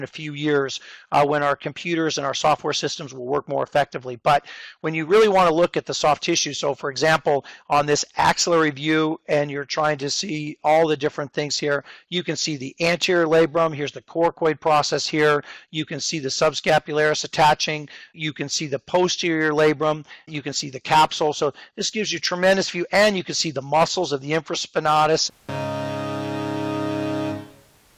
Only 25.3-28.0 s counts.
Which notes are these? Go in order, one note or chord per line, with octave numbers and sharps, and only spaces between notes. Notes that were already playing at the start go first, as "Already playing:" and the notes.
G#2 C#3 D#4